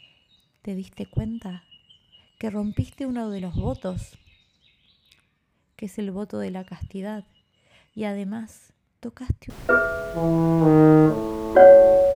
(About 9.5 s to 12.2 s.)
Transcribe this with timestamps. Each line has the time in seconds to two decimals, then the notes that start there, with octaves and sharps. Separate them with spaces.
9.69 G#4 B4 E5
10.15 E3
10.62 D#3
11.09 A2
11.55 F#4 C#5 F#5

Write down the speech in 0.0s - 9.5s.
¿Te diste cuenta que rompiste uno de los votos, que es el voto de la castidad, y además tocaste